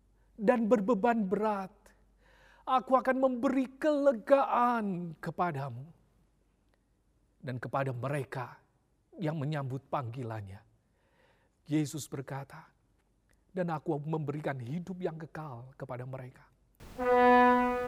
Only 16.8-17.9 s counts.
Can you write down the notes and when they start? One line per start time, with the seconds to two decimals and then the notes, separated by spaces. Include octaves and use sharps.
16.99 B3